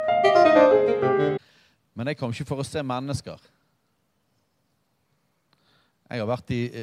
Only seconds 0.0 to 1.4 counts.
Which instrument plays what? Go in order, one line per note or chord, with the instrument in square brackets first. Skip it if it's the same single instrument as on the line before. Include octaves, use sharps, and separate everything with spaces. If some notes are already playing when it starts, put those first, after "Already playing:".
Already playing: [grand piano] D#5
F5
[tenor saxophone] G4 [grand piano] D#5
[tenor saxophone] F4 [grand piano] D#5
[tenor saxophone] D#4 [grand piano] D#5
[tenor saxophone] D4 [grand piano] C5
[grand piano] G#4
[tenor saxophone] A#3
[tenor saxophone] C3 [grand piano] G4
[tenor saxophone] D3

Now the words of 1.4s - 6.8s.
Men jeg kom ikke for å se mennesker. Jeg har vært i